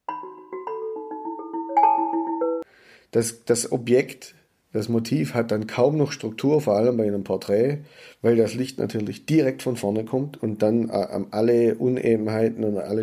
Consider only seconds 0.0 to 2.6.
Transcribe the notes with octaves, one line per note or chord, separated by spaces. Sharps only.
D#4 B5
F#4
F#4
F#4
A4 B5
A4
D#4
D#4
E4
G#4
E4
C#5
G#5
G#4 A5
E4
E4
E4
B4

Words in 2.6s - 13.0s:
Das, das Objekt, das Motiv hat dann kaum noch Struktur, vor allem bei einem Porträt, weil das Licht natürlich direkt von vorne kommt und dann äh, alle Unebenheiten und alle